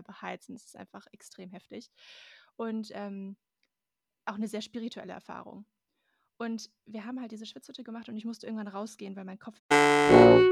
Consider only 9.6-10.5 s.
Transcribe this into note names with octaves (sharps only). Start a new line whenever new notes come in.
D3
A#1 F#4